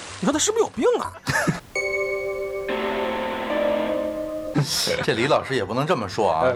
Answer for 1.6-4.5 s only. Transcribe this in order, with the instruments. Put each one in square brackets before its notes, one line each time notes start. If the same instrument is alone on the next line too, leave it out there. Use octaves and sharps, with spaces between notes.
[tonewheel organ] G4 C5 D5 [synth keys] C#7
[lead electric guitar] A2 C4
[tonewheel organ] D#4 C5 D#5 [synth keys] D5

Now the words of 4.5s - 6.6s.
这李老师也不能这么说啊。